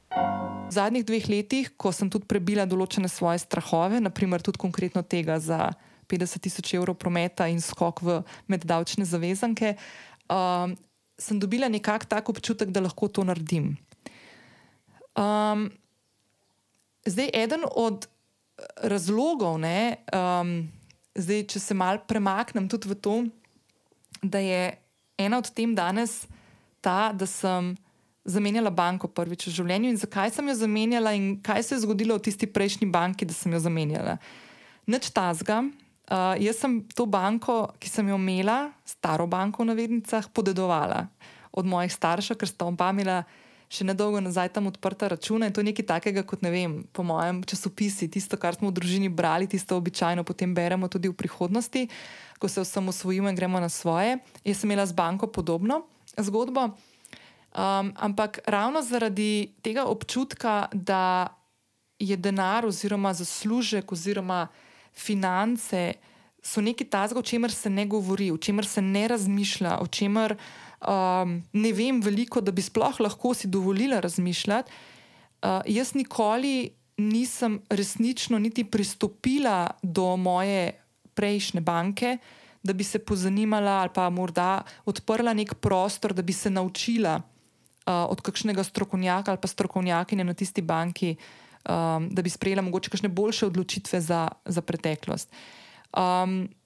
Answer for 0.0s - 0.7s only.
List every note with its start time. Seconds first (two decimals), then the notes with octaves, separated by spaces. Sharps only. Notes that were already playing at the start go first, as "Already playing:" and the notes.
0.11 F#5
0.16 G1 F5
0.40 G1